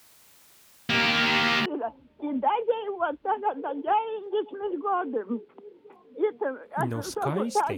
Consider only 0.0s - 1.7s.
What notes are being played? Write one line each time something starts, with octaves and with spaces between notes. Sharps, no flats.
A#3 G4